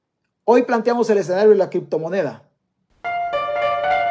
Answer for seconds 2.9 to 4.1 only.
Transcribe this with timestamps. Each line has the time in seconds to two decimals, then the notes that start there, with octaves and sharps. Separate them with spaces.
3.04 F5
3.33 D5
3.56 F5
3.62 D5
3.84 F#5
3.91 F5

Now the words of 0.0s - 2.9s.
Hoy planteamos el escenario de la criptomoneda,